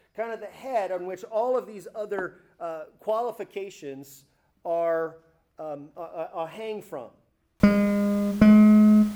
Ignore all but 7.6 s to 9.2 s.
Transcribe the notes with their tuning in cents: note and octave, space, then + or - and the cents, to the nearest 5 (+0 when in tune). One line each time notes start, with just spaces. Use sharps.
G#3 -35
G#3 +40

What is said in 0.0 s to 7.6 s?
kind of the head on which all of these other uh, qualifications are um, uh, uh, hang from.